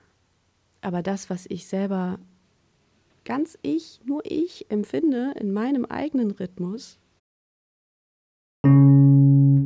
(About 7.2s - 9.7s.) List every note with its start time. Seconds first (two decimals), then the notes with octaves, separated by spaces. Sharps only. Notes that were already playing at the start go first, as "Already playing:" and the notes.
8.64 C#3 C#4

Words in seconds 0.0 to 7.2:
aber das, was ich selber ganz ich, nur ich empfinde in meinem eigenen Rhythmus,